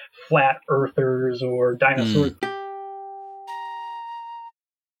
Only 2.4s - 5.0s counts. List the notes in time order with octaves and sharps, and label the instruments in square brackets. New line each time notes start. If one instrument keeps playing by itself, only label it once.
[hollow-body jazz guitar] G4
[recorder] A#5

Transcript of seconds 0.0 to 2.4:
flat earthers or dinosaurs mm.